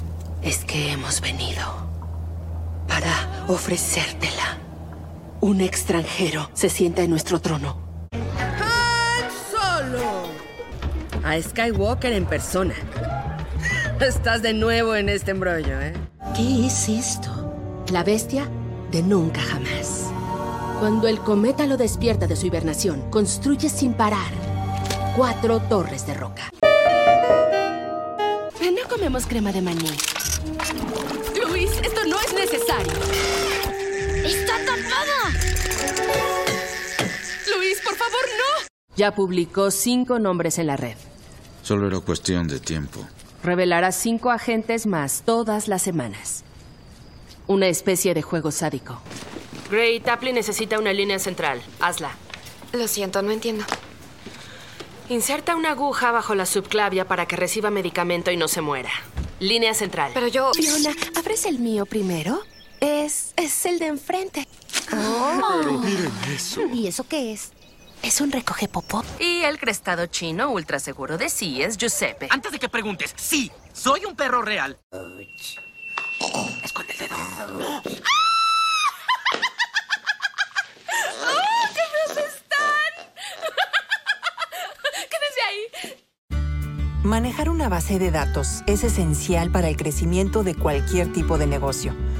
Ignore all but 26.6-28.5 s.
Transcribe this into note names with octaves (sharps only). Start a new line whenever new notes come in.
D5 D#5
D#5 F5
D5
F5
B4
D#5
G4
G#4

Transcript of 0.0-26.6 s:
es que hemos venido. Para ofrecértela. Un extranjero se sienta en nuestro trono. ¡Han Solo! A Skywalker en persona. Estás de nuevo en este embrollo, ¿eh? ¿Qué es esto? La bestia de nunca jamás. Cuando el cometa lo despierta de su hibernación, construye sin parar cuatro torres de roca.